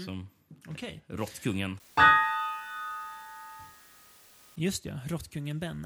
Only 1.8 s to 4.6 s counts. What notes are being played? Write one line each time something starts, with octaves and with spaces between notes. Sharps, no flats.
A5 D#6 F#6 G#6 A#6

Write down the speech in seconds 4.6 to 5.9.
Just ja, Råttkungen Ben.